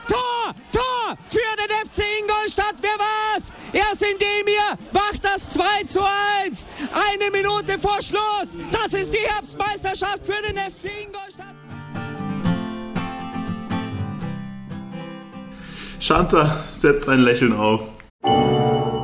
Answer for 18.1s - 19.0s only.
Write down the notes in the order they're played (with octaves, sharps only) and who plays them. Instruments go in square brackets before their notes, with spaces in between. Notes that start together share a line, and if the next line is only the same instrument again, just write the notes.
[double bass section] C#2 B2 A#3 [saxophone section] D4 F#4 [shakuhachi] A4 [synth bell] G5 F#7